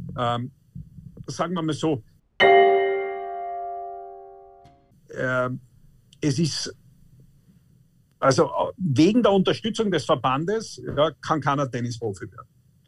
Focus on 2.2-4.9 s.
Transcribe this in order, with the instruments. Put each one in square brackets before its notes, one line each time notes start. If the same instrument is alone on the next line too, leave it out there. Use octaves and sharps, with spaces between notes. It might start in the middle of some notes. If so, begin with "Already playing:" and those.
[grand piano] G4 C#5 F5 A#6 C7 F#7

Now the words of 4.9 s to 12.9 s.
äh, es ist also wegen der Unterstützung des Verbandes ja, kann keiner Tennisprofi werden.